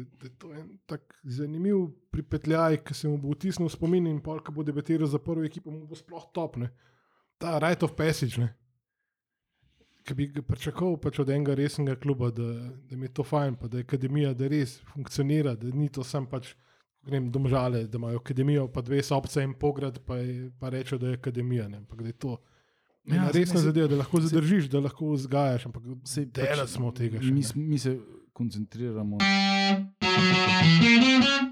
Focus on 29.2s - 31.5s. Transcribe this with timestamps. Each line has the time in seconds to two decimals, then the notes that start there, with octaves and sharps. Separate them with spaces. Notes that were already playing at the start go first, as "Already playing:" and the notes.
Already playing: G3
30.03 F#3
30.18 F#3
30.32 F#3
30.48 F#3
30.62 E3
30.82 A#3
31.01 C4
31.22 C#4